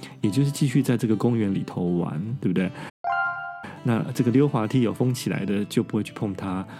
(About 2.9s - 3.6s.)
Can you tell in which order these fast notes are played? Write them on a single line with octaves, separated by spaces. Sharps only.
F5 G5 C6 F6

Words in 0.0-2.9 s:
也就是继续在这个公园里头玩，对不对？